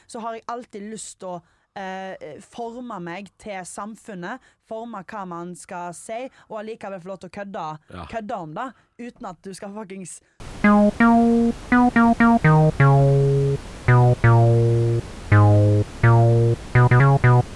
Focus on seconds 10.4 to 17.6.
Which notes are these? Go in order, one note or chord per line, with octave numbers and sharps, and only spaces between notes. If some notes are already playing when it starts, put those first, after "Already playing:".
G#3
A#3
B3
A#3
A#3
D#3
C#3
B2
A#2
G#2
A#2
B2
B2
C#3
B2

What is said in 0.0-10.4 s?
så har jeg alltid lyst til å eh, forme meg til samfunnet, forme hva man skal si, og allikevel få lov til å kødde, Ja. kødde om det, uten at du skal fuckings